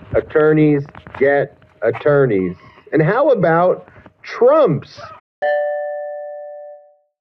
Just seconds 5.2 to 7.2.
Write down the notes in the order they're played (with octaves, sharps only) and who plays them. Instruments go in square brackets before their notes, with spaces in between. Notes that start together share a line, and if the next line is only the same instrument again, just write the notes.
[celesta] D5 F#5 A6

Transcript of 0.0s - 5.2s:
attorneys get attorneys. And how about Trump's